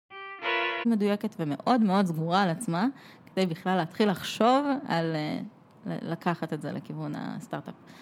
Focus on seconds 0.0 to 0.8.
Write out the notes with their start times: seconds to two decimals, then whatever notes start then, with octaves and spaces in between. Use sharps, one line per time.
0.12 G4
0.41 F4 A#4 B4 C#5 E5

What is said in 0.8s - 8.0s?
מדויקת ומאוד מאוד סגורה על עצמה, כדי בכלל להתחיל לחשוב על אה, לקחת את זה לכיוון הסטארט-אפ.